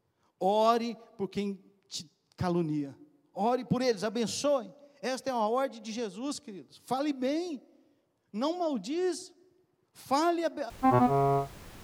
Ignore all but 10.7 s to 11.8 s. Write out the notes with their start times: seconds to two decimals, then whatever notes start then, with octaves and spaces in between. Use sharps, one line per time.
10.83 C4
10.92 B2
11.00 B3
11.08 C#3